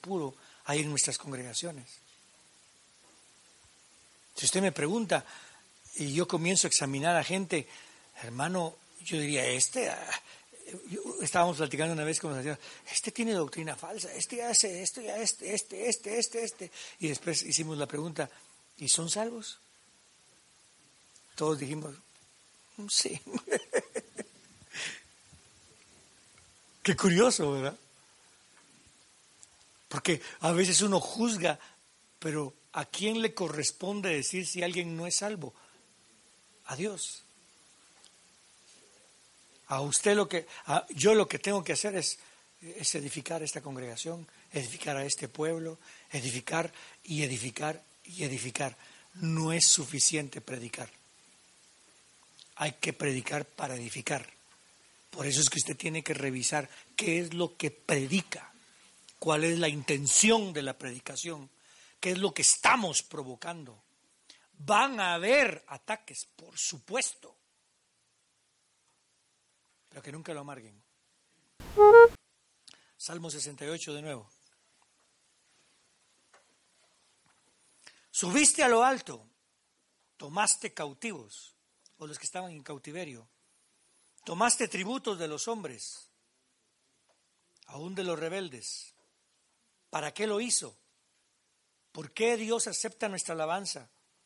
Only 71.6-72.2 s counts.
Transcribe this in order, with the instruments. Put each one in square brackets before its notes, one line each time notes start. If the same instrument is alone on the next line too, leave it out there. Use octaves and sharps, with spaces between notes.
[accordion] G#4
A#4